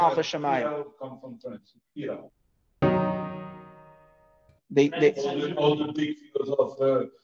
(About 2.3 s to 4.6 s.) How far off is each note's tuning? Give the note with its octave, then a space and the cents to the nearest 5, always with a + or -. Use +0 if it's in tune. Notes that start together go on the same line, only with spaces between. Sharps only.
D#3 +5 F#3 +0 D#4 +0